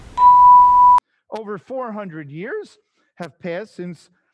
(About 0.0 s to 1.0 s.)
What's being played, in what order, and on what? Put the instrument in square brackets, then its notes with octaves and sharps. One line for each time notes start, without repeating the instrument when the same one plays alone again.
[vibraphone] B5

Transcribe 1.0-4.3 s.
over 400 years have passed since